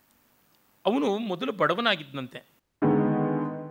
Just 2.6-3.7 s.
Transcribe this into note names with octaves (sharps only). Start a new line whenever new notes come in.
D3 D#3 G#3 B3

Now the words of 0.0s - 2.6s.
ಅವನು ಮೊದಲು ಬಡವನಾಗಿದ್ದಂತೆ